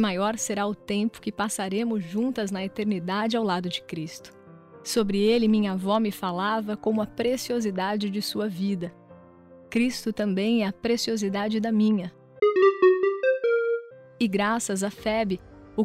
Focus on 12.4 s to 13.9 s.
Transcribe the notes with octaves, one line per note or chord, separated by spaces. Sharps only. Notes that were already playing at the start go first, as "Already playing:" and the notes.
G#4
F#4
G4
F#4
G4
C5
A#4